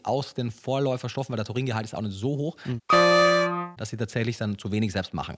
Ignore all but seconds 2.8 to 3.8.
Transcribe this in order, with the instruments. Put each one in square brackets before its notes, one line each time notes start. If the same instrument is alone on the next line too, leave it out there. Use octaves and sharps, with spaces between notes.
[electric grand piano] F3 D#6 [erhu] D5